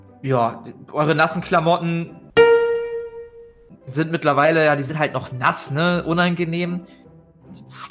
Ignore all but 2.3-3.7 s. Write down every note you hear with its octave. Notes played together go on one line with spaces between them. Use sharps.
A#4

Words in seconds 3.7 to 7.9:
sind mittlerweile, ja, die sind halt noch nass, ne? Unangenehm.